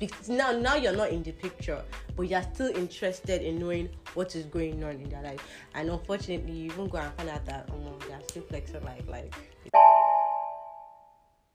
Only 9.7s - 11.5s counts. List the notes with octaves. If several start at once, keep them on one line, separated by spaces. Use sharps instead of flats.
D5 E5 G#5 A5 B5 C6